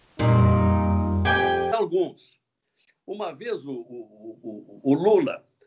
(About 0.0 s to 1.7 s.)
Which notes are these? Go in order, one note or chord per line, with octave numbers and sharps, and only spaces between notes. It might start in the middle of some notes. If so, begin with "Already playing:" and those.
F2 A#2 G3 D#4
F2 G4 G5 G#5